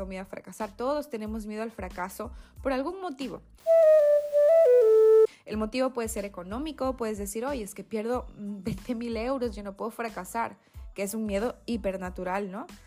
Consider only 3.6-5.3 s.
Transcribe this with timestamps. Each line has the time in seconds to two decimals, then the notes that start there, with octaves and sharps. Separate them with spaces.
3.67 E5
3.83 D#5
3.99 D5
4.33 D5
4.49 E5
4.66 B4
4.82 A4